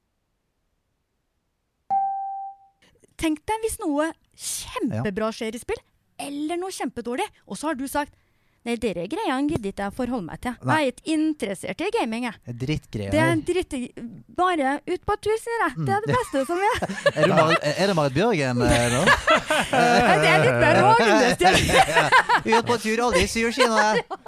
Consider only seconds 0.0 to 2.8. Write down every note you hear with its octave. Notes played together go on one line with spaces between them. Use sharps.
G5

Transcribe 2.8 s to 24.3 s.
Tenk deg hvis noe kjempebra skjer i spill, eller noe kjempedårlig, og så har du sagt Nei, dere greiene gidder ikke jeg forholde meg til. Nei. Jeg er ikke interessert i gaming, jeg. Drittgreier. Det er dritt... Bare ut på tur, sier jeg. Det er det beste som er. Er, du Marit, er det Marit Bjørgen eh, nå? Det er litt mer Hagen-Stjerne. Ut på tur, aldri sur skinnet.